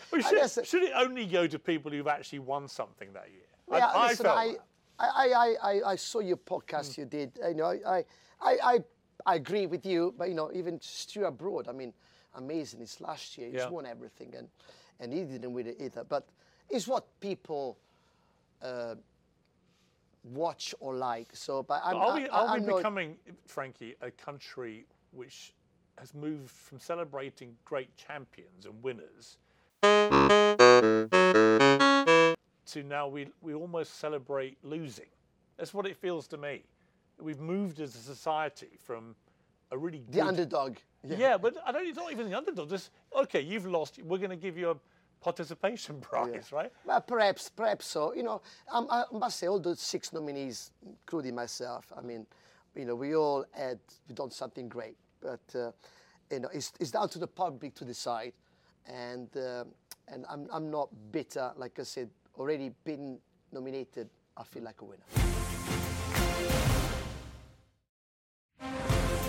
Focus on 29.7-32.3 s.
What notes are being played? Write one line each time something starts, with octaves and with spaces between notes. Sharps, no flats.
G#3
C#2
G#3
B2
A2
F#3
A2
C#3
C#4
E3